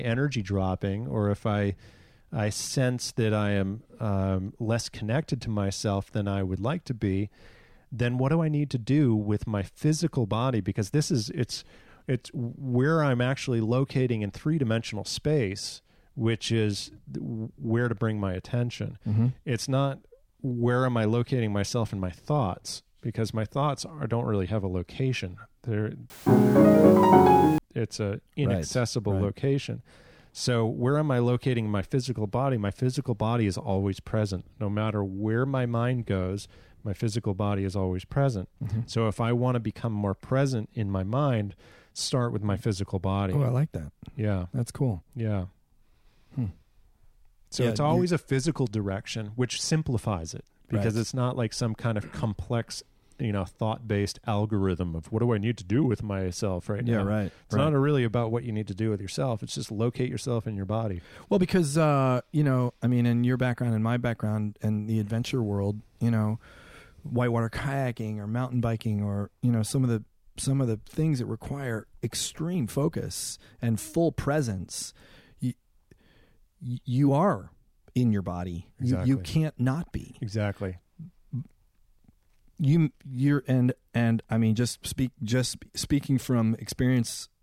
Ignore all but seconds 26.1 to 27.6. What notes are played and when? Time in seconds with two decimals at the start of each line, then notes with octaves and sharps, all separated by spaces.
26.26 C#2 B2 G#3
26.55 F#2 D#3 G#3 C#5
26.64 D#5
26.74 A#4
26.83 G#2 F#3 C#5
26.96 B5
27.03 A#5
27.12 F2 C#3 F#3 F#5
27.26 G#5
27.42 D#3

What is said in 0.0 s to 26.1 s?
energy dropping or if i i sense that i am um, less connected to myself than i would like to be then what do i need to do with my physical body? Because this is it's it's where i'm actually locating in three-dimensional space which is where to bring my attention Mhm. it's not where am I locating myself in my thoughts because my thoughts are, don't really have a location. They're,